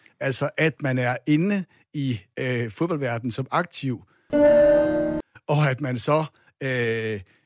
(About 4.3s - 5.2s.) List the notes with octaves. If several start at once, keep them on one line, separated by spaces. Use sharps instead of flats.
D4
D#2 D#4
F3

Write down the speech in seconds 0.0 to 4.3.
Altså, at man er inde i øh, fodboldverdenen som aktiv,